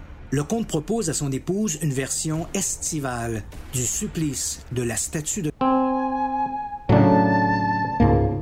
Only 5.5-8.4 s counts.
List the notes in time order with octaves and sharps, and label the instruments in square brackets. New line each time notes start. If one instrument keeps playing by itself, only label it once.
[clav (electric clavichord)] C4 [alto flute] G#5
[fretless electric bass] A2 C#3 [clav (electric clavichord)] F#3 D4 [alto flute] A5
[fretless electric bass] C#2 G#2 A#3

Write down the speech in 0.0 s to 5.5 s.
le comte propose à son épouse une version estivale du supplice de la statue de